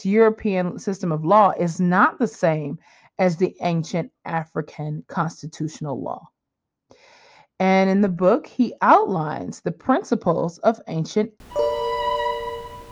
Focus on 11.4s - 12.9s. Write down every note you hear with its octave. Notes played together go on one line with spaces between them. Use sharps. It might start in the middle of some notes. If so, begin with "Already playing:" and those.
A#4 D5 B5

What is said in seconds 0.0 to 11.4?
European system of law is not the same as the ancient African constitutional law. And in the book, he outlines the principles of ancient